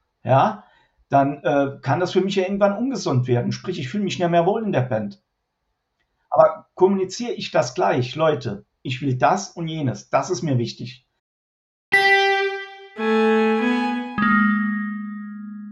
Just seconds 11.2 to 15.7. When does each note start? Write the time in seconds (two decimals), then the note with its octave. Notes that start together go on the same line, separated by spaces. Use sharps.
11.93 G4 B6
12.97 A3 G#5
13.60 B3 G#5
14.18 G#3 A#3